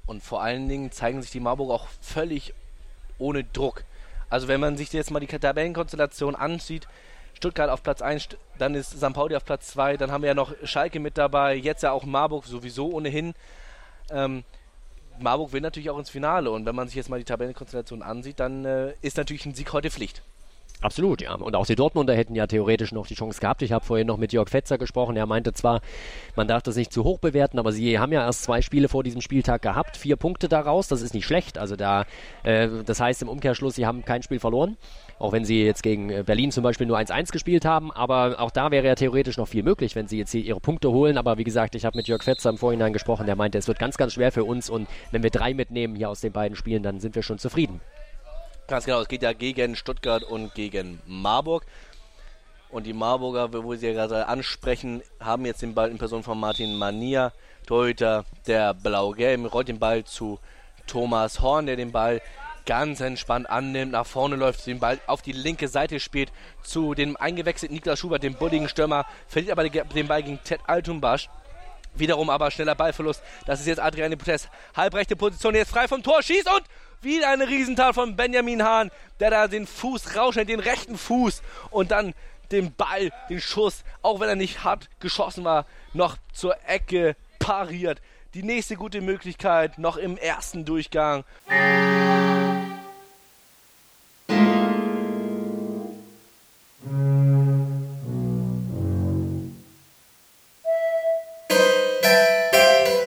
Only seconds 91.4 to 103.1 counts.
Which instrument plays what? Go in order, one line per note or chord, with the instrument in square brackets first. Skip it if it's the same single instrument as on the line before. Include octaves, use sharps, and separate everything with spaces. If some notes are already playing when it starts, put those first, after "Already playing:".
[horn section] C#3 [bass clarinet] F#3 [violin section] G4 [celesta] A6 A#6 C7
[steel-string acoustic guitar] A2 G#3 A#3 D#4 F4 E5
[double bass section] C#3
B1
F#1
[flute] E5
[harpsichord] D#4 B4 C5
B4 E5 G5 A5
G4 C5 E5 F5 G5
B4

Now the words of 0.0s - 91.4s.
Und vor allen Dingen zeigen sich die Marburg auch völlig ohne Druck. Also wenn man sich jetzt mal die Tabellenkonstellation ansieht, Stuttgart auf Platz 1, dann ist St. Pauli auf Platz 2, dann haben wir ja noch Schalke mit dabei, jetzt ja auch Marburg sowieso ohnehin. Ähm, Marburg will natürlich auch ins Finale und wenn man sich jetzt mal die Tabellenkonstellation ansieht, dann äh, ist natürlich ein Sieg heute Pflicht. Absolut, ja. Und auch die Dortmunder hätten ja theoretisch noch die Chance gehabt. Ich habe vorhin noch mit Jörg Fetzer gesprochen. Er meinte zwar, man darf das nicht zu hoch bewerten, aber sie haben ja erst zwei Spiele vor diesem Spieltag gehabt. Vier Punkte daraus, das ist nicht schlecht. Also da, äh, das heißt im Umkehrschluss, sie haben kein Spiel verloren. Auch wenn sie jetzt gegen äh, Berlin zum Beispiel nur 1-1 gespielt haben. Aber auch da wäre ja theoretisch noch viel möglich, wenn sie jetzt hier ihre Punkte holen. Aber wie gesagt, ich habe mit Jörg Fetzer im Vorhinein gesprochen. Der meinte, es wird ganz, ganz schwer für uns. Und wenn wir drei mitnehmen hier aus den beiden Spielen, dann sind wir schon zufrieden. Ganz genau, es geht ja gegen Stuttgart und gegen Marburg. Und die Marburger, wo sie ja gerade ansprechen, haben jetzt den Ball in Person von Martin Mania, Torhüter der Blau-Gelben, rollt den Ball zu Thomas Horn, der den Ball ganz entspannt annimmt, nach vorne läuft, den Ball auf die linke Seite spielt, zu dem eingewechselten Niklas Schubert, dem bulligen Stürmer, verliert aber den Ball gegen Ted Altumbasch. Wiederum aber schneller Ballverlust. Das ist jetzt Adriane Putes. Halbrechte Position, jetzt frei vom Tor, schießt und wieder eine Riesentat von Benjamin Hahn, der da den Fuß rausschneidet, den rechten Fuß und dann den Ball, den Schuss, auch wenn er nicht hart geschossen war, noch zur Ecke pariert. Die nächste gute Möglichkeit noch im ersten Durchgang